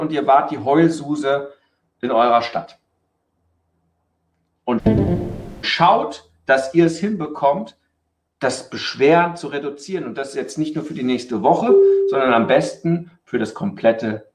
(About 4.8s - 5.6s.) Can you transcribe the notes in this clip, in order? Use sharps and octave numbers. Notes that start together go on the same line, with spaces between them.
E1 E2 A2 C3 A3
G2 G3
F3